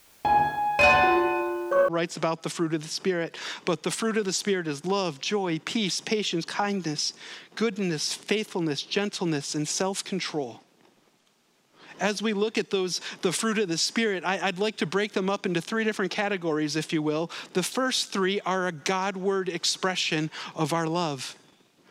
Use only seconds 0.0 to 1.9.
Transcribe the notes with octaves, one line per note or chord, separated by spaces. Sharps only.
G#5
D5 F#5 A5 C6 D#7
F4
C#5 C#6